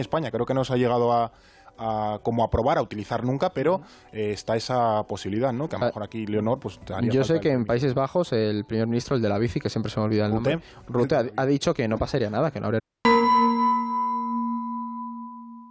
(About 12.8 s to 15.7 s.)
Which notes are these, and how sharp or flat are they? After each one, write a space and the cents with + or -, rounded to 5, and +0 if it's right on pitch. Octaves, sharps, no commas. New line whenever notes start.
A#3 +0 B5 +15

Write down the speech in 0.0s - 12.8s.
España, creo que no se ha llegado a a, como a probar, a utilizar nunca, pero eh, está esa posibilidad, ¿no? Que a lo mejor aquí Leonor, pues Yo sé que en Países Bajos el primer ministro, el de la bici, que siempre se me olvida el nombre, Rute, ha, dicho que no pasaría nada, que no habría